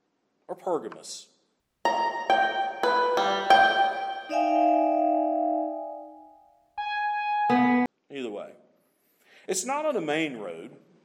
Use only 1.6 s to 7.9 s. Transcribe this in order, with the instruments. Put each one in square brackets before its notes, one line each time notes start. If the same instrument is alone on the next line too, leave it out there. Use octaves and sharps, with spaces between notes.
[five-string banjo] A#5
G5
B4
G3
G5
[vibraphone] D#4 D5 E5 F5 G5 G#5
[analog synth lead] G#5
[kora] B3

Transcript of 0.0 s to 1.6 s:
or Pergamos.